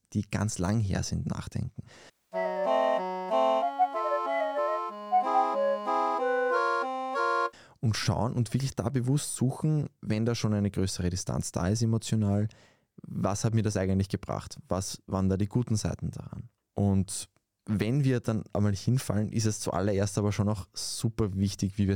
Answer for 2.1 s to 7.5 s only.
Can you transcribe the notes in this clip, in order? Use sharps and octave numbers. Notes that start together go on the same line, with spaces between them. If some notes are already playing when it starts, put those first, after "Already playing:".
F#3 E5
D#5
D5
A3 C4 D#5
F#3
A3 C4
C#4 F5
F#5
F4 A4 E5
D#5
D5
C#4 E5
D#5
F4 A4 D5
D#5
G#3
F#5
C4 E4 G#4
G5
G#3 C#5
C4 E4 G#4
C4 B4
F4 A#4 C#5
C4
F4 A#4 C#5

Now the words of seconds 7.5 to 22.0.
Und schauen und wirklich da bewusst suchen, wenn da schon eine größere Distanz da ist emotional, was hat mir das eigentlich gebracht? Was waren da die guten Seiten daran? Und wenn wir dann einmal hinfallen, ist es zuallererst aber schon auch super wichtig, wie wir